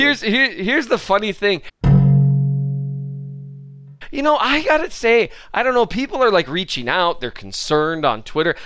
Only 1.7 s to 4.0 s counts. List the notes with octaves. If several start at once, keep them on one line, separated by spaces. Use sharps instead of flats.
C#3 F#3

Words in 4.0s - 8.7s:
You know, I gotta say, I don't know. People are like reaching out. They're concerned on Twitter.